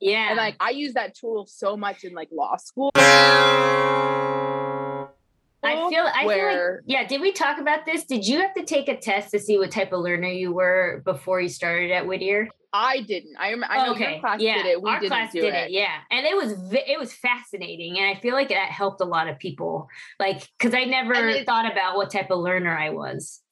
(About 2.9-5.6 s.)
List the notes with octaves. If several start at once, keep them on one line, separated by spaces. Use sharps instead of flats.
C#3 C4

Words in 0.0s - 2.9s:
Yeah. And like I use that tool so much in like law school.